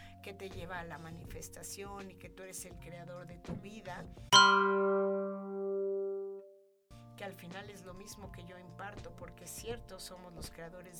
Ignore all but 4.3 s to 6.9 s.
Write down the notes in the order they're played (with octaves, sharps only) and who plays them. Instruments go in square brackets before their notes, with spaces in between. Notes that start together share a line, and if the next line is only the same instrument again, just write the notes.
[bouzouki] G3 [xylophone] B5 C6 F6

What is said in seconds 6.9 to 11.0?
que al final es lo mismo que yo imparto, porque es cierto, somos los creadores